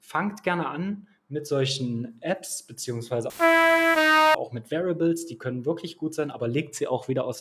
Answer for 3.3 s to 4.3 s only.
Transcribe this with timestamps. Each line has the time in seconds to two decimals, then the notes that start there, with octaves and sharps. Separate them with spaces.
3.41 E4
3.95 D#4